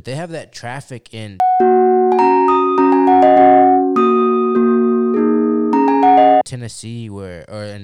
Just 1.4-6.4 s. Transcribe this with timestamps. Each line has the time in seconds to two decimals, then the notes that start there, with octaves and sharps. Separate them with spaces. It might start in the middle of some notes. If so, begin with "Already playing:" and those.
Already playing: F#5
1.60 A#3 F#4
2.12 G#5
2.19 C#4 F#4 A#5
2.48 D#6
2.78 C#4 F#4 A#5
2.92 G#5
3.07 F#5
3.22 D#5
3.36 C#4 F#4 F#5
3.96 A#3 F#4 D#6
4.55 A#3 F#4
5.14 A#3 D#4 G#4
5.73 C#4 G#4 A#5
5.88 G#5
6.03 F#5
6.17 D#5